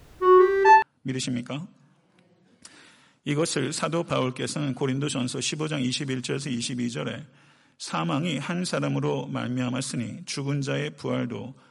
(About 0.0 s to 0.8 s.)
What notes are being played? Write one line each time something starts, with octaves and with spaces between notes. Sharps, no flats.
F#4
G4
A5